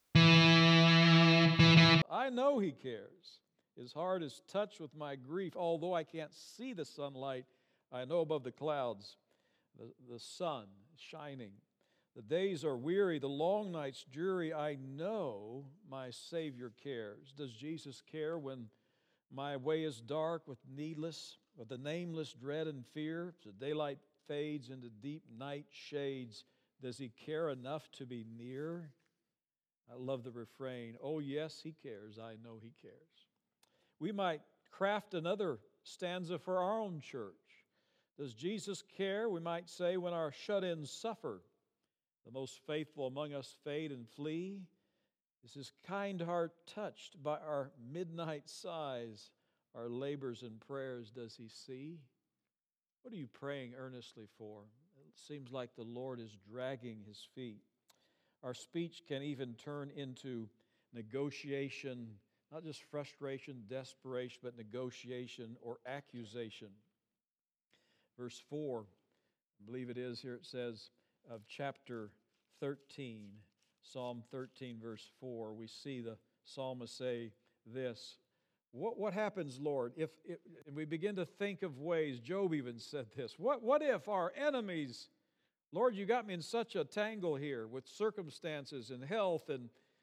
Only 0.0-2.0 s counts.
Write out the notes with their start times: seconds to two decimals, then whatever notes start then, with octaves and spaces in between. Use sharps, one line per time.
0.15 E3
1.59 E3
1.77 E3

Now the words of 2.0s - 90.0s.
I know he cares. His heart is touched with my grief. Although I can't see the sunlight, I know above the clouds the, the sun shining. The days are weary, the long nights dreary. I know my Savior cares. Does Jesus care when my way is dark with needless, with the nameless dread and fear? The daylight fades into deep night shades, does He care enough to be near? I love the refrain, Oh, yes, He cares. I know He cares. We might craft another stanza for our own church. Does Jesus care, we might say, when our shut ins suffer? The most faithful among us fade and flee. Is his kind heart touched by our midnight sighs, our labors and prayers does he see? What are you praying earnestly for? It seems like the Lord is dragging his feet. Our speech can even turn into negotiation, not just frustration, desperation, but negotiation or accusation. Verse 4, I believe it is here, it says, of chapter 13, Psalm 13, verse 4, we see the psalmist say this What, what happens, Lord, if, if and we begin to think of ways, Job even said this, what, what if our enemies, Lord, you got me in such a tangle here with circumstances and health and